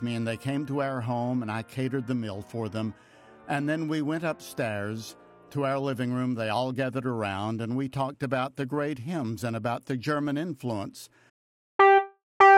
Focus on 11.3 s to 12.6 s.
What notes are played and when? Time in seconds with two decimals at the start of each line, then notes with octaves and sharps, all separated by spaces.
11.79 G4
12.40 G4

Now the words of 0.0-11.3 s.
me. And they came to our home and I catered the meal for them. And then we went upstairs to our living room. They all gathered around and we talked about the great hymns and about the German influence